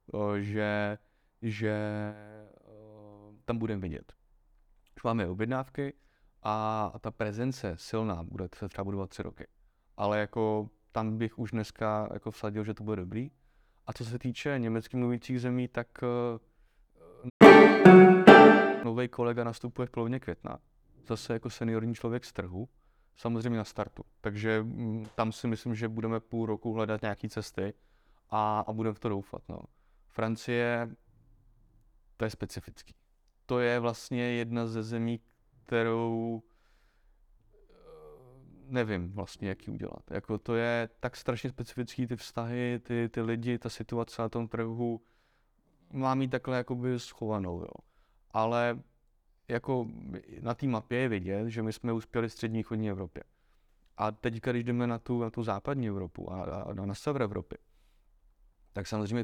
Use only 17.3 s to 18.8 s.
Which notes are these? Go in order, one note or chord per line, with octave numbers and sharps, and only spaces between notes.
A3 D4 G4
F#3
A3 D4 G4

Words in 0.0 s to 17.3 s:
eh, že, že tam budeme vidět už máme objednávky a, ta prezence silná bude se třeba budovat tři roky. Ale jako tam bych už dneska jako vsadil, že to bude dobrý. A co se týče německy mluvících zemí, tak uh,